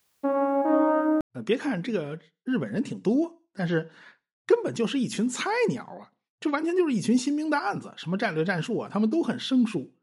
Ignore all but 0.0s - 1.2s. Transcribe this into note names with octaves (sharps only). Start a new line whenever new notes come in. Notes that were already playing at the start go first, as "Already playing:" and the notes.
C#4
D#4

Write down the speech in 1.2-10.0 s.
别看这个日本人挺多，但是根本就是一群菜鸟啊！这完全就是一群新兵蛋子，什么战略战术啊，他们都很生疏。